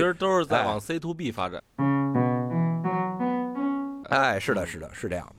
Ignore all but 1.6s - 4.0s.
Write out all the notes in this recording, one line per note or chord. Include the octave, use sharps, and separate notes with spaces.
C#3
B2
E3
F#3
B3
C#4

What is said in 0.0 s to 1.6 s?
其实都是在往 C to B 发展。